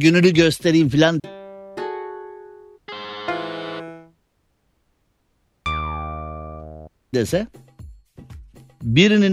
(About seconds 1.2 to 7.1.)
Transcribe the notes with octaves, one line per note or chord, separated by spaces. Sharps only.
G3
F#4 G#4 A4 F#5
G#4 C5
E3 F4
D#2 D6